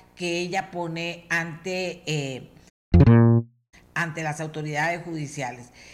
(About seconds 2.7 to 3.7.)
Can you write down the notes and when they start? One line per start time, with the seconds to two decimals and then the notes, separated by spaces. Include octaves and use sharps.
2.94 F2
3.00 C#3
3.06 A#2